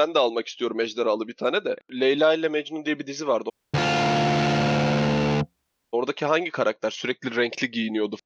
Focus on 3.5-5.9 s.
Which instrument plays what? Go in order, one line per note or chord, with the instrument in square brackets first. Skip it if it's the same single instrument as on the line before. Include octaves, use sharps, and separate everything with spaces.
[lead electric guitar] D2 F4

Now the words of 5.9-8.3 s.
Oradaki hangi karakter sürekli renkli giyiniyordu?